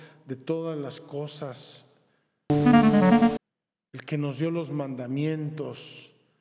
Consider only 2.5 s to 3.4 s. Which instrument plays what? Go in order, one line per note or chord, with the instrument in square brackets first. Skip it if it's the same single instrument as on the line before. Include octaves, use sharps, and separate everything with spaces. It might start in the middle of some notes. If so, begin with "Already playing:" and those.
Already playing: [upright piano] D3
[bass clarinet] B3
A#3
A3
G#3
F#3
A#3
A#3